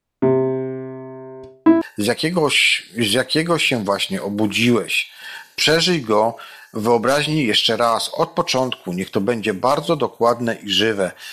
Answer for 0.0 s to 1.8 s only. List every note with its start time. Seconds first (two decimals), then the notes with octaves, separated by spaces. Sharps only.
0.22 C3
1.66 E4